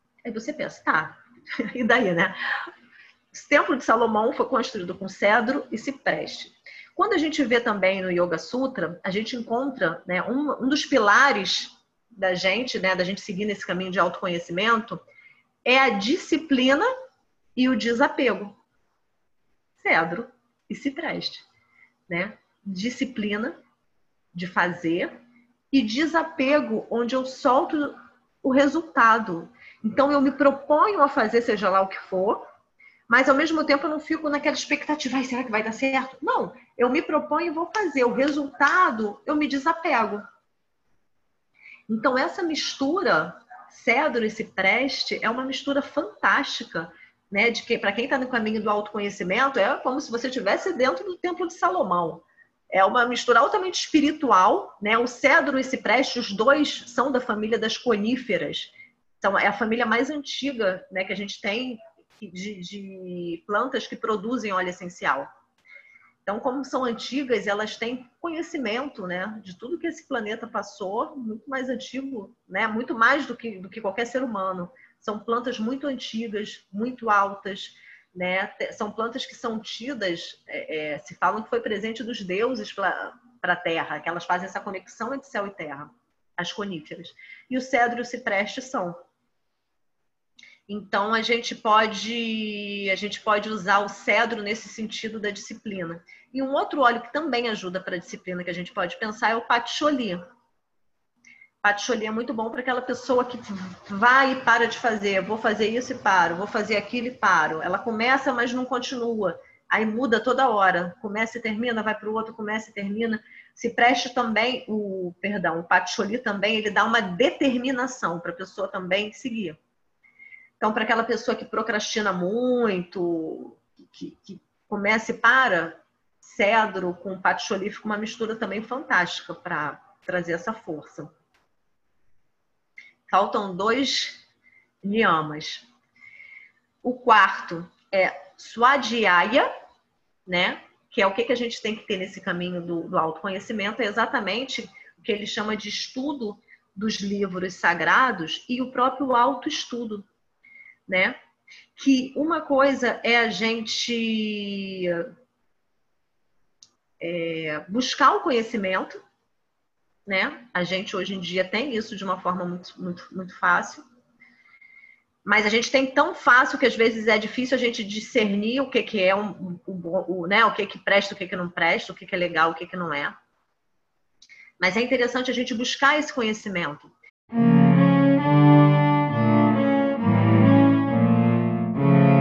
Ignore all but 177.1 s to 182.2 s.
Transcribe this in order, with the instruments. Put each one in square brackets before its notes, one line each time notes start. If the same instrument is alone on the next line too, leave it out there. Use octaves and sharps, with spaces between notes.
[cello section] C#3 F3 A3 A#3
C#4
D3 G3 D4
A#2 A3 D4
C#4
A2 E3 G3 A#3
C#4
A#2 F3 A3
C#3 F3 A3